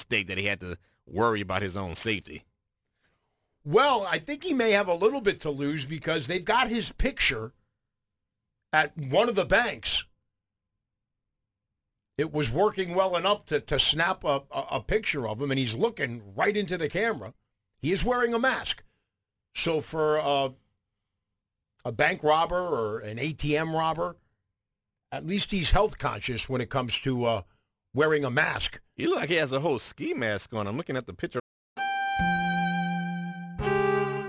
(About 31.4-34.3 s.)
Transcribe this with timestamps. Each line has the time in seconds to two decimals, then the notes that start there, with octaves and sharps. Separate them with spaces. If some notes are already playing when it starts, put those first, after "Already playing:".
31.78 G5
32.19 F3
33.59 C#3 G#3 G4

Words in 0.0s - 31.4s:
stake that he had to worry about his own safety. Well, I think he may have a little bit to lose because they've got his picture at one of the banks. It was working well enough to, to snap a, a, a picture of him, and he's looking right into the camera. He is wearing a mask. So for uh, a bank robber or an ATM robber, at least he's health conscious when it comes to uh, wearing a mask. He look like he has a whole ski mask on. I'm looking at the picture